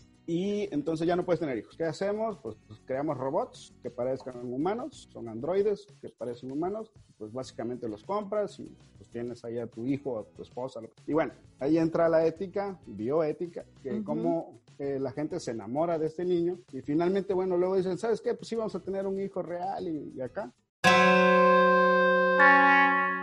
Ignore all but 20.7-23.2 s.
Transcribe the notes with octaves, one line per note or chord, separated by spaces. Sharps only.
F#3 C5 E5 F#5 G#6
C#4 C6 A6